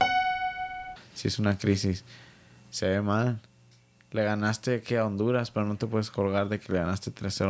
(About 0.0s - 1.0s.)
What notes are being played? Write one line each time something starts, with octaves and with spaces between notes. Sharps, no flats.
F#5